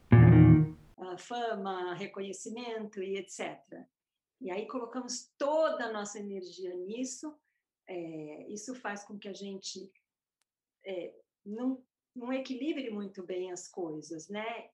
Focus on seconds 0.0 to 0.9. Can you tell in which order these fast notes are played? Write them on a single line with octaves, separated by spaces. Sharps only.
A#2 E2 D3 F3 D#3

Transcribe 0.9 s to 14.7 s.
fama, reconhecimento e etc. E aí colocamos toda a nossa energia nisso, é, isso faz com que a gente é, não, não equilibre muito bem as coisas, né?